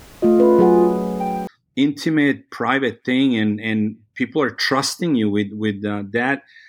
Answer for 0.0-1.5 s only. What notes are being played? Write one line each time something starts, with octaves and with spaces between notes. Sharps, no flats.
A3 F4 D#5
C#4 B4
F#3 G#4 F#5
G5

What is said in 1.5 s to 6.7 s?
intimate private thing and and people are trusting you with with uh, that.